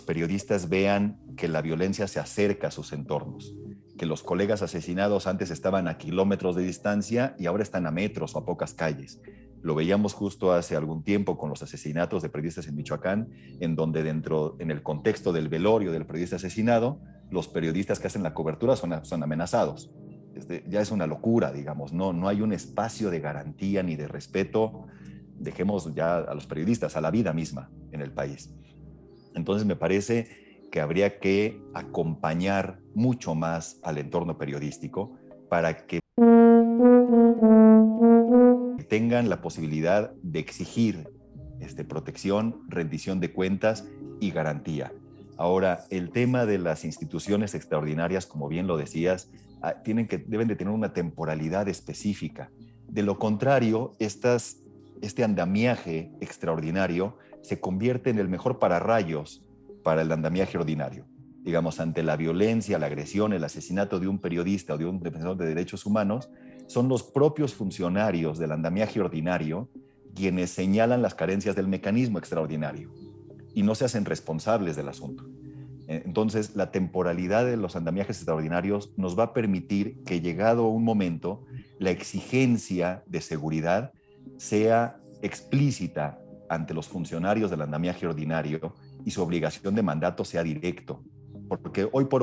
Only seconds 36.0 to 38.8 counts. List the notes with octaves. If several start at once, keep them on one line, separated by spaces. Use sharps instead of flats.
A#3
B3
A#3
A3
A#3
B3